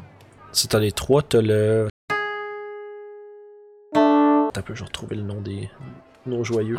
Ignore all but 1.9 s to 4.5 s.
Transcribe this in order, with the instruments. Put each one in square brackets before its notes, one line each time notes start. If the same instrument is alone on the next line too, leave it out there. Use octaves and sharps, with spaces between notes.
[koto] G#4
[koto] A3 [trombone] D4